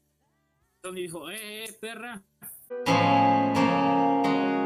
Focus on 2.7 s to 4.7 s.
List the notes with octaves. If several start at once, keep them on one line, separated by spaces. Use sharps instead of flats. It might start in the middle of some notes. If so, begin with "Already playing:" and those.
Already playing: B3 G4
A2 F3 G#3 C#4 E4
C#3 F3 A#3 C#4
G#3 C#4 F#4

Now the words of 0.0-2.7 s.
Sony dijo, eh, eh, perra,